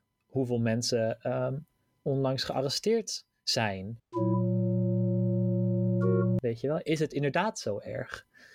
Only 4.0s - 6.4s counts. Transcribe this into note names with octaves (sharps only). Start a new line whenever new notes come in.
A#2 F#3 E4
F#4 A#4